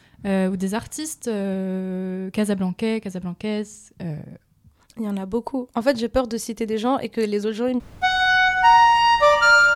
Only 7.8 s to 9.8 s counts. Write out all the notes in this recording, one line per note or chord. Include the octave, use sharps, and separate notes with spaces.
F#5
A#5
D5
F6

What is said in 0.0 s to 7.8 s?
euh, ou des artistes euh, casablancais, casablancaises euh, Il y en a beaucoup. En fait, j'ai peur de citer des gens et que les autres gens ils me